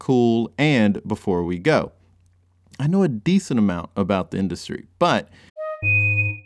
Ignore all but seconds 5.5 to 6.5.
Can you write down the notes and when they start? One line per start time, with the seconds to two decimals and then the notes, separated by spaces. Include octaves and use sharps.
5.57 D#5
5.82 G#2 D#7